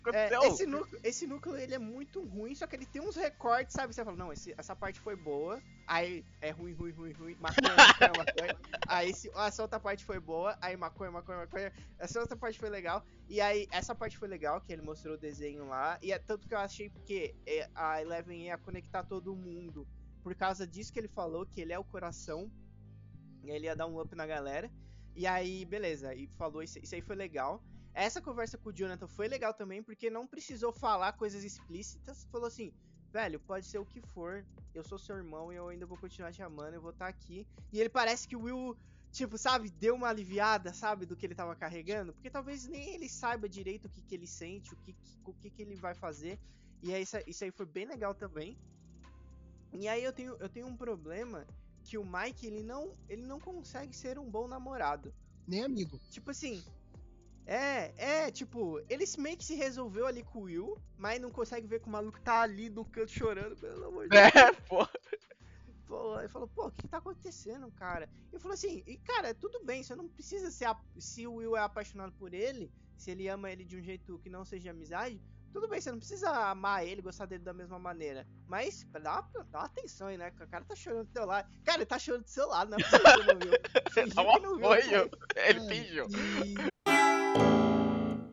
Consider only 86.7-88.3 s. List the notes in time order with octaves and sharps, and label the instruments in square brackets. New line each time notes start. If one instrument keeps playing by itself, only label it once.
[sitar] C#4 E4 G4
[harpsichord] A1 E2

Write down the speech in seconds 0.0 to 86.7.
aconteceu. é, esse, núcleo, esse núcleo ele é muito ruim, só que ele tem uns recortes, sabe? Você fala, não, esse- essa parte foi boa, aí é ruim, ruim, ruim, ruim, maconha, maconha, maconha. Aí ó, essa outra parte foi boa, aí maconha, maconha, maconha. Essa outra parte foi legal, e aí essa parte foi legal, que ele mostrou o desenho lá, e é tanto que eu achei que é, a Eleven ia conectar todo mundo. Por causa disso que ele falou, que ele é o coração, e ele ia dar um up na galera. E aí, beleza, e falou isso, isso aí foi legal. Essa conversa com o Jonathan foi legal também, porque não precisou falar coisas explícitas. Falou assim, velho, pode ser o que for, eu sou seu irmão e eu ainda vou continuar te amando, eu vou estar aqui. E ele parece que o Will, tipo, sabe, deu uma aliviada, sabe, do que ele tava carregando. Porque talvez nem ele saiba direito o que, que ele sente, o que, que- o que, que ele vai fazer. E aí, isso, isso aí foi bem legal também. E aí eu tenho, eu tenho um problema que o Mike, ele não, ele não consegue ser um bom namorado. Nem amigo. Tipo assim. É, é, tipo, ele meio que se resolveu ali com o Will, mas não consegue ver que o maluco tá ali no canto chorando, pelo amor de Deus. É, pô. Pô, ele falou, pô, o que, que tá acontecendo, cara? E falou assim, e cara, tudo bem, você não precisa ser. a- Se o Will é apaixonado por ele, se ele ama ele de um jeito que não seja amizade, tudo bem, você não precisa amar ele, gostar dele da mesma maneira. Mas dá uma, dá uma atenção aí, né? O cara tá chorando do teu lado. Cara, ele tá chorando do seu lado, é que você não viu. Fingiu Dá que não um viu, cara. apoio. Ele Mano, fingiu. E...